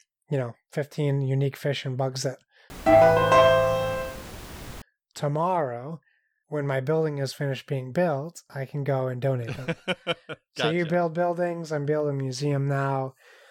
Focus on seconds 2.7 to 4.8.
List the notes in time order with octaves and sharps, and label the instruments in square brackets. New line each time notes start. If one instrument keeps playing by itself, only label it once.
[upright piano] A1 A2 E3 E5 G5
B4
C5
C5 E5